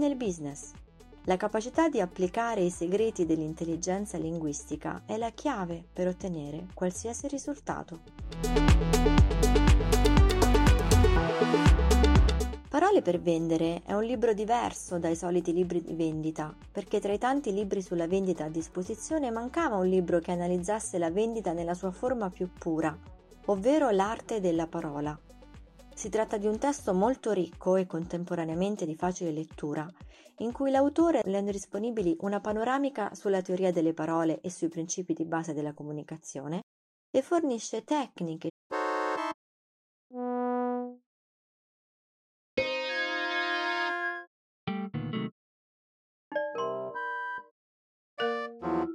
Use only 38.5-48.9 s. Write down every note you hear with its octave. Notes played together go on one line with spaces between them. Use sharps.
D#4 F#4 A4 C5 C#5
D#4 E4 A5 C6 C#6
B3
D#4 C5
F4 G#6
G3 A3 G4
D2 A#2 D#3 B3
C3 D#3 F#3 G#3 A3
D#4 D5
C3 G3 A#4 C6
B5 G6
A#3 A#4 D5 F5
E2 F3 F#3 E4 F4